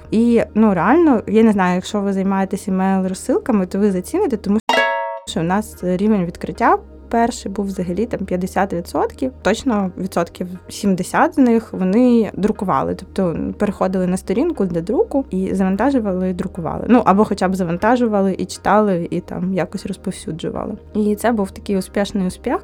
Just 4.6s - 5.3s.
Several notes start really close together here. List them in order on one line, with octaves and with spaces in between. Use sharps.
A#5 E5 C#5